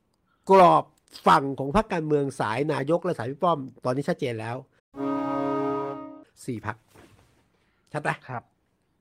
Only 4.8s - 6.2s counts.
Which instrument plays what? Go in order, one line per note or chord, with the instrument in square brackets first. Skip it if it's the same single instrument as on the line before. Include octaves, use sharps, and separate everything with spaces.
[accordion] C#3 [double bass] C#4 D#4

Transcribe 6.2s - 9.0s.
สี่พักชัดไหมครับ